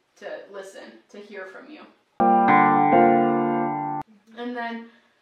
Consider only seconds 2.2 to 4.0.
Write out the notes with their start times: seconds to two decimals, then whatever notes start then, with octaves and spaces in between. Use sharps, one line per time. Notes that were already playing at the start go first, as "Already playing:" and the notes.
Already playing: G3 A#3 F4 C5 F5
2.48 D3
2.92 A#3 F4 C5 F5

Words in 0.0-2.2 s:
to listen, to hear from you.